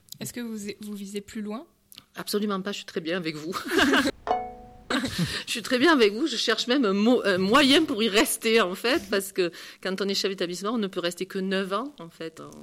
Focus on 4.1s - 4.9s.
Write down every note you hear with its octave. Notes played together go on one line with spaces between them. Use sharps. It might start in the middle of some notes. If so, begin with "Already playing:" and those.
A3 B3 F#5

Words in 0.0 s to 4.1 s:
Est-ce que vous, vous visez plus loin? Absolument pas, je suis très bien avec vous.